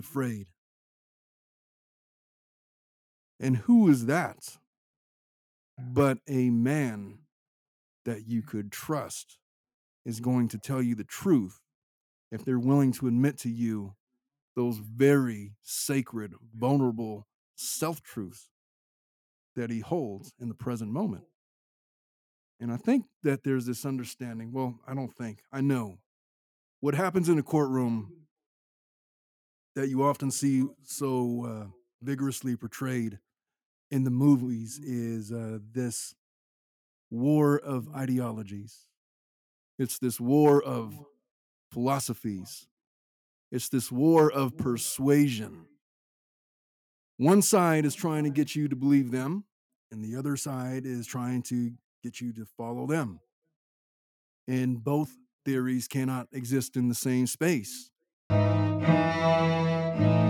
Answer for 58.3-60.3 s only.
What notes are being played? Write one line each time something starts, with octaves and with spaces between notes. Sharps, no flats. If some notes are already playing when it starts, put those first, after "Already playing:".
Already playing: G#2 E3 D#4
F#2 E3 D#4
E4
A2 E3 D#4